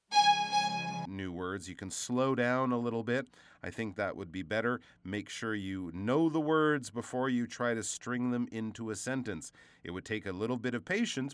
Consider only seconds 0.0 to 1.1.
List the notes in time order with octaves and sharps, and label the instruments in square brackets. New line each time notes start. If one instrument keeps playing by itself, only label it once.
[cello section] C#3 F3 G#3 [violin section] G#5
[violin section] G#5